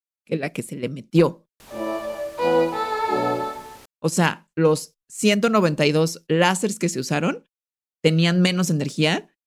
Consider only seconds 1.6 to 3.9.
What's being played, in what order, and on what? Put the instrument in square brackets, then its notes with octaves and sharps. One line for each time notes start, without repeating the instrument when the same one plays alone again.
[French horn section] A2 A3 E4 [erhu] D5
[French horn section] A2 E3 B3 [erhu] B4
[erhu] A4
[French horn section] B2 F#3 A3 D4 F#4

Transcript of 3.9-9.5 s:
O sea, los 192 láseres que se usaron tenían menos energía